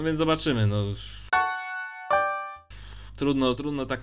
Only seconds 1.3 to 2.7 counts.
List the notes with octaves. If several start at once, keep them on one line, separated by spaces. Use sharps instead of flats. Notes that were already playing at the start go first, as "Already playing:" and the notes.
F#5 A5 C#6
D5 G5